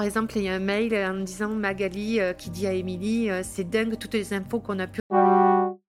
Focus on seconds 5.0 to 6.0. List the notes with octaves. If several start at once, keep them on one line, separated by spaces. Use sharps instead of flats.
G3 F#4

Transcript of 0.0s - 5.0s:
exemple, il y a un mail en disant Magali euh, qui dit à Émilie euh, C'est dingue toutes les infos qu'on a pu